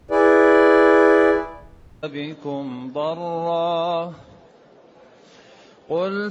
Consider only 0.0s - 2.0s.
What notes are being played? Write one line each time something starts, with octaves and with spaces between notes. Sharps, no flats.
E4 G#4 B4 D5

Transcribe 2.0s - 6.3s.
بكم ضرا قل